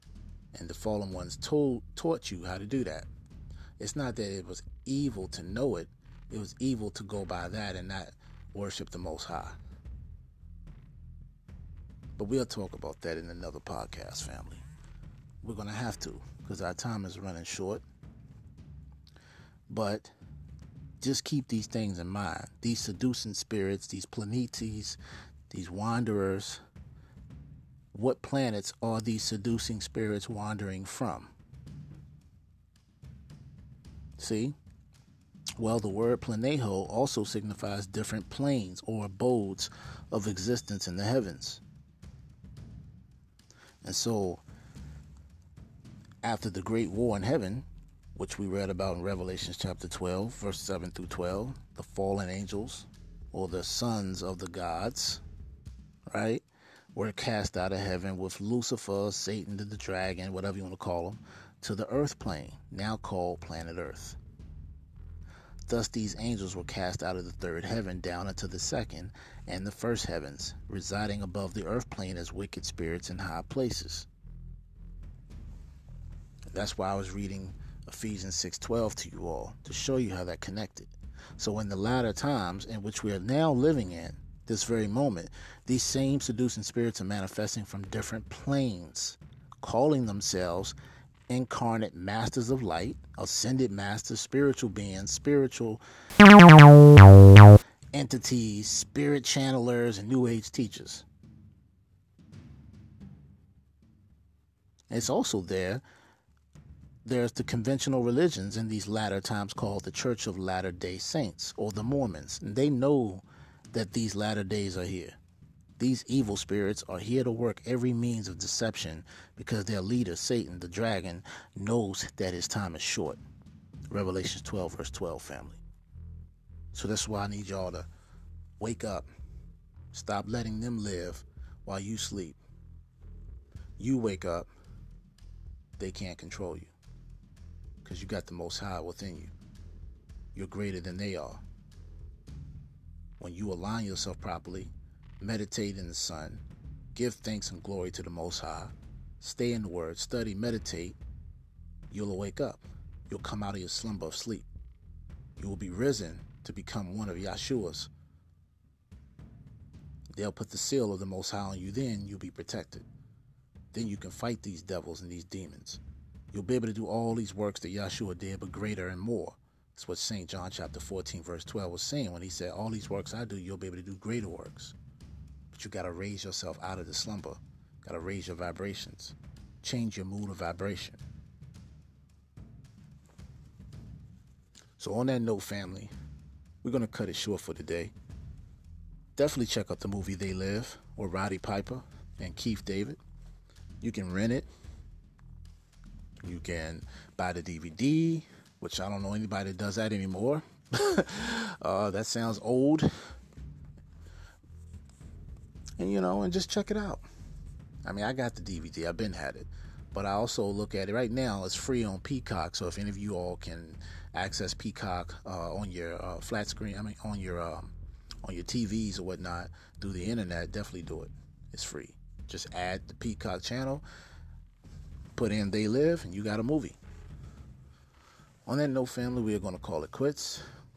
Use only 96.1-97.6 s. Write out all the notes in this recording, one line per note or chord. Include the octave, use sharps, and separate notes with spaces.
G#3
G3
G#3
F3
D#3
D3
G2
G#2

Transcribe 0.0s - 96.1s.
and the fallen ones told taught you how to do that. It's not that it was evil to know it, it was evil to go by that and not worship the Most High. But we'll talk about that in another podcast, family. We're going to have to because our time is running short. But just keep these things in mind. These seducing spirits, these planetes, these wanderers, what planets are these seducing spirits wandering from? See? Well, the word planeho also signifies different planes or abodes of existence in the heavens. And so, after the great war in heaven, which we read about in Revelation chapter 12, verse 7 through 12, the fallen angels or the sons of the gods, right? were cast out of heaven with Lucifer, Satan, the dragon, whatever you want to call him, to the earth plane, now called planet Earth. Thus, these angels were cast out of the third heaven down into the second and the first heavens, residing above the earth plane as wicked spirits in high places. That's why I was reading Ephesians 6:12 to you all to show you how that connected. So in the latter times in which we are now living in, this very moment, these same seducing spirits are manifesting from different planes, calling themselves incarnate masters of light, ascended masters, spiritual beings, spiritual